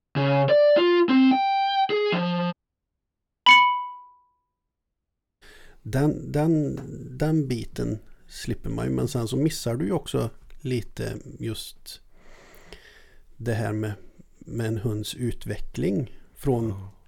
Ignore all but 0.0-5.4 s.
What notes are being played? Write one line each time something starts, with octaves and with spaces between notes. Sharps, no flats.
C#3
D5
F4
C4
G5
G#4
F3
B5 C#7 F#7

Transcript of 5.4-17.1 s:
den, den, den biten slipper man ju men sen så missar du ju också lite just det här med, med en hunds utveckling från Ja.